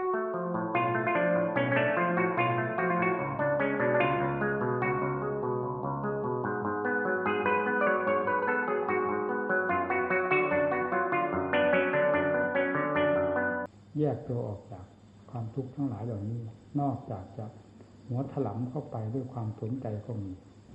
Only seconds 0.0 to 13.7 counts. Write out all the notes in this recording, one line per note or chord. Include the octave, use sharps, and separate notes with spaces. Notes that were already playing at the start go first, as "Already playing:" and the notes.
Already playing: F#4
A3
F3
A2
B1 F4
A3
F4
F3 D4
A2
B1 C#4
C#4
A3 D4
F3 F4
A2 F#4
B1 F4
A3
F3 F#4
F4
A2 F#4
C#2
C#2 D4
G#3 C#4
B2 D4
D4
C#2 F4
C#2
G#3
B2
C#2 F#4
C#2
G#3
B2
C#2
C#2
G#3
B2
G#2
G#2
B3
F#3
G#2 G#4
G#2 B4
B3
D5
F#3 C#5
G#2 C#5
G#2 B4
B4
B3 A4
F#3 G#4
G#2 F#4
G#2
B3
F#3
F#2 F4
B3 F#4
F#3 F#4
D3 F#4
F#2 D4
B3 F#4
F#3 F4
D3 F4
F#2
B3 D4
F#3 C#4
D3 D4
F#2 D4
B3
F#3 C#4
D3
F#2 D4
F#2
B3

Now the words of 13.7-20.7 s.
แยกตัวออกจากความทุกข์ทั้งหลายเหล่านี้นอกจากจะหัวถลำเข้าไปด้วยความสนใจก็มี